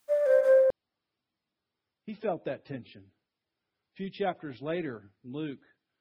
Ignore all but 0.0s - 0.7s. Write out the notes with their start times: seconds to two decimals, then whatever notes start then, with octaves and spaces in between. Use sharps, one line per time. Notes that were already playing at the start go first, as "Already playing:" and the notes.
0.09 D5
0.26 C5
0.43 C5